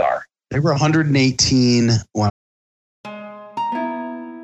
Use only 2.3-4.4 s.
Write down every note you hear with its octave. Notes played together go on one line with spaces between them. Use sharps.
G#3
A#5
B3 E4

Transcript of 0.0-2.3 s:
are. they were 118 when